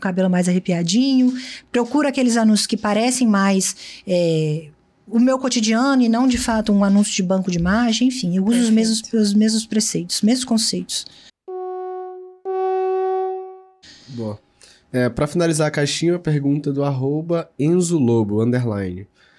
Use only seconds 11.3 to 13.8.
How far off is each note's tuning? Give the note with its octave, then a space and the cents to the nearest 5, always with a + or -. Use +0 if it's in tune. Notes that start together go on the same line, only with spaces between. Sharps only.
F#4 -5
F#4 +30